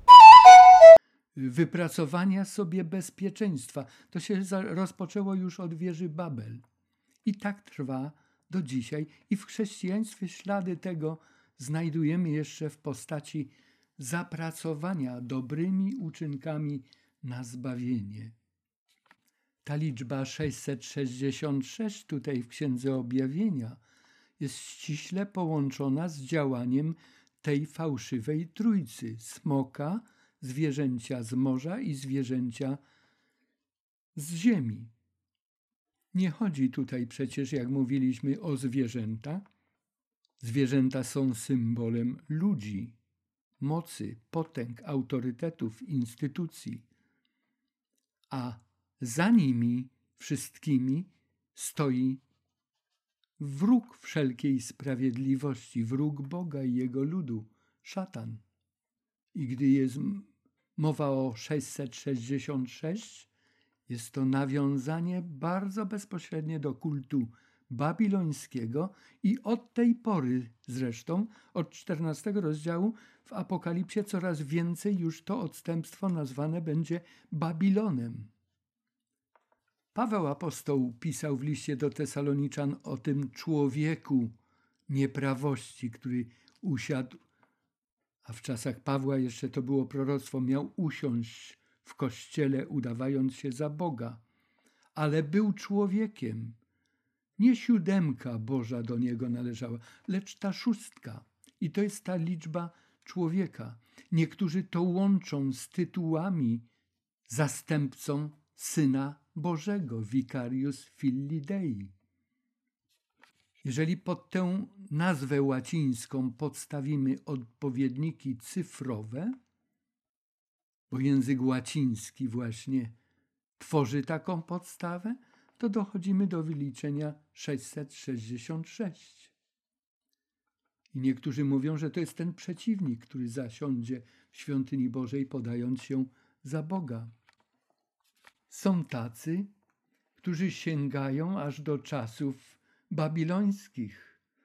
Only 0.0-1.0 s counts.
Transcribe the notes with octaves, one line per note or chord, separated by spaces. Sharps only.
B5
A5
B5
F#5
E5